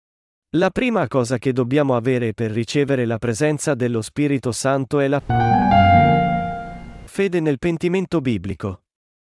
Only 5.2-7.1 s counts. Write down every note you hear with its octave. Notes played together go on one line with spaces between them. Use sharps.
A#2 F#5
G5
G3 B3 G#5
G5
F#2 F5
D3 F3 A#3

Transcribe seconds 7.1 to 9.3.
fede nel pentimento biblico.